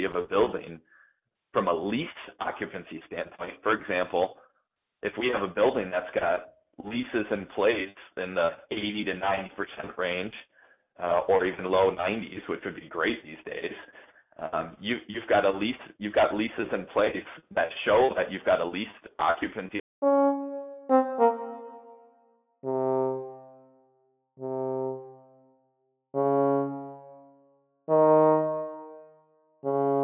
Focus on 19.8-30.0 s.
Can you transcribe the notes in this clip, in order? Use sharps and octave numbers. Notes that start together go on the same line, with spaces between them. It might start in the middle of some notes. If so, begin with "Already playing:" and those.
C#4
C4
A#3
C3
C3
C#3
D#3
C#3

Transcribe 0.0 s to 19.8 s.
of a building from a lease occupancy standpoint. For example, if we have a building that's got leases in place in the 80 to 90% range, uh, or even low 90s, which would be great these days. Um, you, you've got a lease, you've got leases in place that show that you've got a leased occupancy